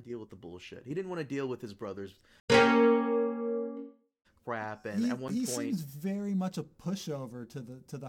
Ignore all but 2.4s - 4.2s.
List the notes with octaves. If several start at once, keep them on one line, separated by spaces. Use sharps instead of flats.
A#3 C#4 G4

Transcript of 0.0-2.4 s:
deal with the bullshit. He didn't want to deal with his brother's